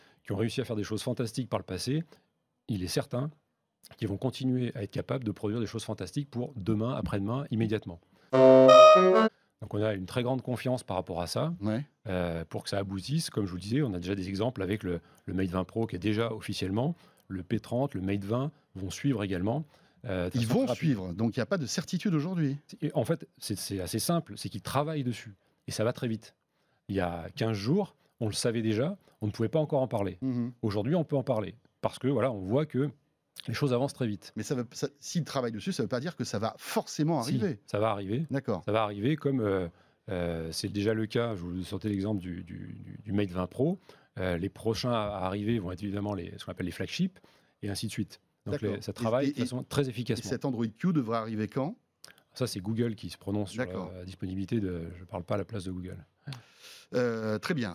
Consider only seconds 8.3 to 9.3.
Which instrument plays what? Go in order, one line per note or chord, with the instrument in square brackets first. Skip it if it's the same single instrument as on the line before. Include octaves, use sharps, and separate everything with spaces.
[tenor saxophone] C3
D#5
F#3
A3